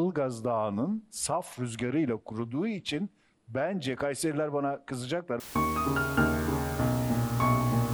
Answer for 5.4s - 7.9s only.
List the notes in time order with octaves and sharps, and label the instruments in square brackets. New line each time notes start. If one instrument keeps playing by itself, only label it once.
[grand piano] D#2 C#6
D#6
C#3
F6
D#2 F6
C#3
B1
A#2
B1 C#6
A#2